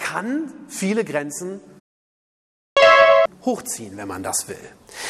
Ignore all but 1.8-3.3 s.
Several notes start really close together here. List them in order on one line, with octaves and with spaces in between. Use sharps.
C#5 C6 E5